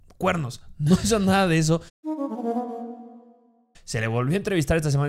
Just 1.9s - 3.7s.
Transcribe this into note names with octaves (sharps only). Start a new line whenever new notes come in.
D#4
C#4
A3
B3
A#3
B3
A#3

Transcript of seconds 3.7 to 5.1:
Se le volvió a entrevistar esta semana.